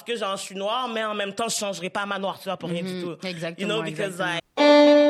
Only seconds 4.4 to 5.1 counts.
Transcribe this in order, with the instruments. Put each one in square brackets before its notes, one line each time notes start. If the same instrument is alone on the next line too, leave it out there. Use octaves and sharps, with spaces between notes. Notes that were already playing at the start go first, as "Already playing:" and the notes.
[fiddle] D4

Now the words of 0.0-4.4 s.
que, genre, je suis noire, mais en même temps, je changerai pas ma noirceur pour rien du tout. Mm-hmm. Exactement, You know, because, exactement.